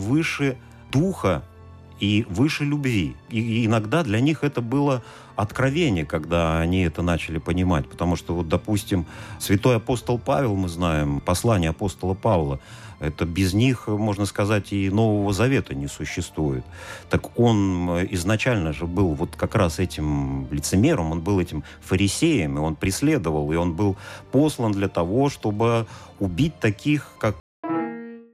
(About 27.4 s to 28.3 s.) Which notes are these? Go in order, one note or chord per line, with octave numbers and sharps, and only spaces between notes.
E4
E3
A#3